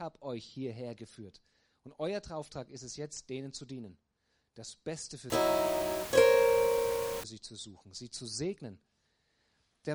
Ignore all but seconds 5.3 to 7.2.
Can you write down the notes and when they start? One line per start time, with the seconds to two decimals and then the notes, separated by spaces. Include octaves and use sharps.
5.32 F#3 D#4 E4
6.13 A#4 C5 C#5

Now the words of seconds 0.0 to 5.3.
habe euch hierher geführt. Und euer Auftrag ist es jetzt, denen zu dienen, das Beste für